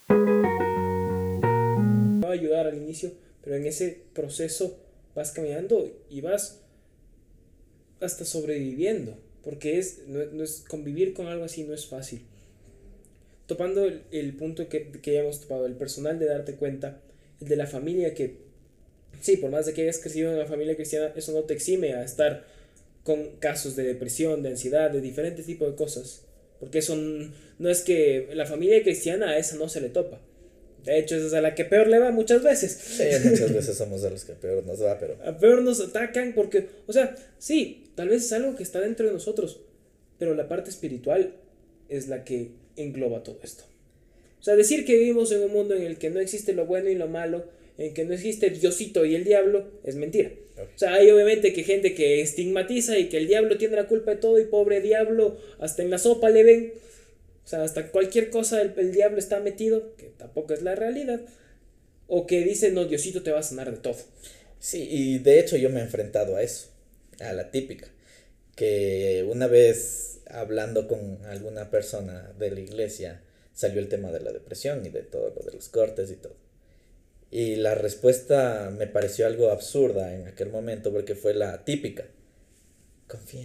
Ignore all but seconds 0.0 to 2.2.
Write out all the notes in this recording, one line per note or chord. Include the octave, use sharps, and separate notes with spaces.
G#3 G#4 B4
G#4 B4
F#2 F#4 A#4
F#4 A#4
F#2
F#2
A#2 F#4 A#4
G#3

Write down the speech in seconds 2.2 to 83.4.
va a ayudar al inicio, pero en ese proceso vas caminando y vas hasta sobreviviendo, porque es, no, no es convivir con algo así no es fácil. Topando el, el punto que, que ya hemos topado, el personal de darte cuenta, el de la familia que, sí, por más de que hayas crecido en una familia cristiana, eso no te exime a estar con casos de depresión, de ansiedad, de diferentes tipos de cosas. Porque eso no es que la familia cristiana a esa no se le topa. De hecho, esa es a la que peor le va muchas veces. Sí, muchas veces somos de los que peor nos va, pero... A peor nos atacan porque, o sea, sí, tal vez es algo que está dentro de nosotros, pero la parte espiritual es la que engloba todo esto. O sea, decir que vivimos en un mundo en el que no existe lo bueno y lo malo, en que no existe Diosito y el diablo, es mentira. Okay. O sea, hay obviamente que gente que estigmatiza y que el diablo tiene la culpa de todo y pobre diablo, hasta en la sopa le ven. O sea, hasta cualquier cosa el, el diablo está metido, que tampoco es la realidad. O que dice, no, Diosito te va a sanar de todo. Sí, y de hecho yo me he enfrentado a eso, a la típica, que una vez hablando con alguna persona de la iglesia salió el tema de la depresión y de todo lo de los cortes y todo. Y la respuesta me pareció algo absurda en aquel momento porque fue la típica. Confía